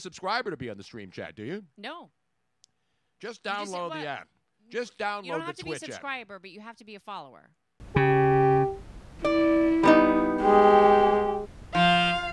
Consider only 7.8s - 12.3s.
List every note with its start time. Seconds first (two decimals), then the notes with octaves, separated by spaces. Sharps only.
7.96 C#3 G4
9.25 E4 D5
9.83 G3 B3 D#4
10.42 G#3 G4 G5
11.75 F3 F5